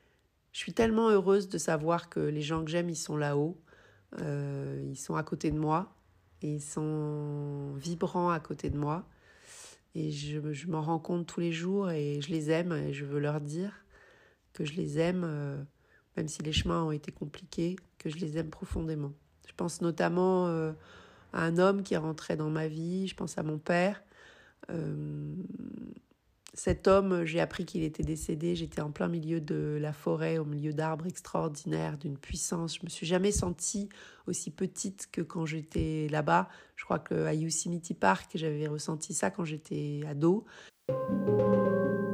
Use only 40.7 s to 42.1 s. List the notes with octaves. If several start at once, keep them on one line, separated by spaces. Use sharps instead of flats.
C#3 C5
G3 A#3 C#4
A#2 G#4
C5
G3 C#4
C5
F3 C#5
G#3 C#4